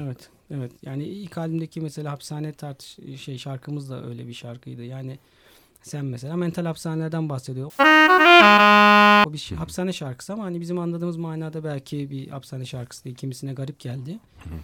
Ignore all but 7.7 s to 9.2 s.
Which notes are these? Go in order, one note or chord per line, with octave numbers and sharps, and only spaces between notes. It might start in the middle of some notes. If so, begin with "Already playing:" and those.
C#4
D#4
F#4
D#4
F4
G#3
G#3